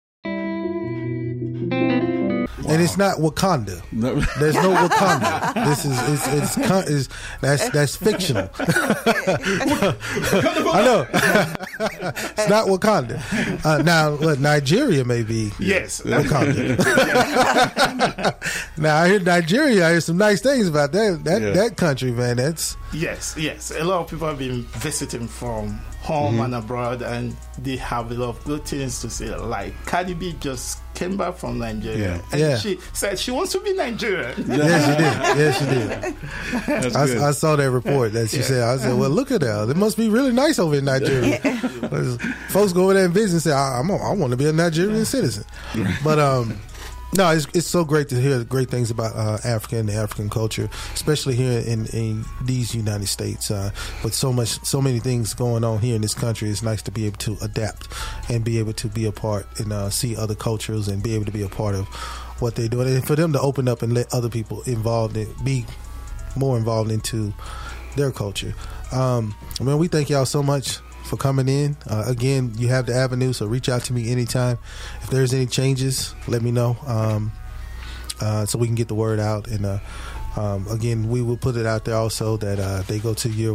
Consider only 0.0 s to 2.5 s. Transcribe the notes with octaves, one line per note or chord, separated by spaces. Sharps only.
G3 E4
G3
F4
B2
B2
B2
E4
F3
C4
E4
B3
C4 F4
G3
B3